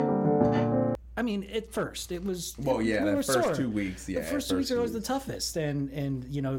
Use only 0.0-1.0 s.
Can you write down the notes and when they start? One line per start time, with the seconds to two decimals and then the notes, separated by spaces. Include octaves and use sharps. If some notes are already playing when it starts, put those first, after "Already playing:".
Already playing: D3 A#3 C4
0.08 G3
0.24 D3
0.40 A#2
0.56 A#2
0.72 C4